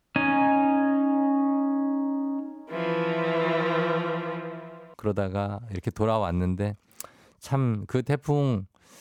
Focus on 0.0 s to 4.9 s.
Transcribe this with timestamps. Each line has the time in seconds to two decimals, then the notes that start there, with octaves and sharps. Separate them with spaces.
0.16 C#4 D#4 G#5
2.70 E3 F3